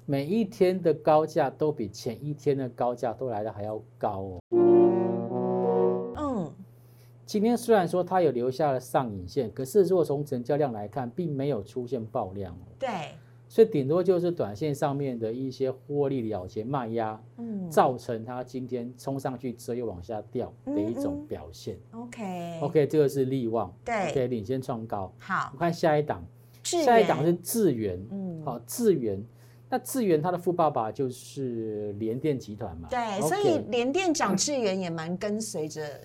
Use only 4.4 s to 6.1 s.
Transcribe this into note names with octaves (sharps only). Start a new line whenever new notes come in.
A#2 F#3 D4 F4
B2 F#3
F#4 A#4